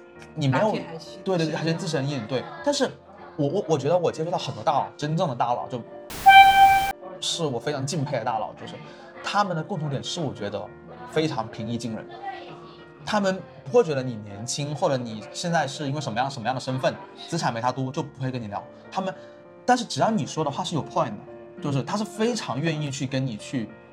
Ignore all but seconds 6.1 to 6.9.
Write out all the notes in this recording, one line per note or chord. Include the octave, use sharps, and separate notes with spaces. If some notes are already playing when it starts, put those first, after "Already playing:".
G5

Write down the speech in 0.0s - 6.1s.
你没有，对对对，还是自身硬。对，但是我我我觉得我接触到很多大佬，真正的大佬，就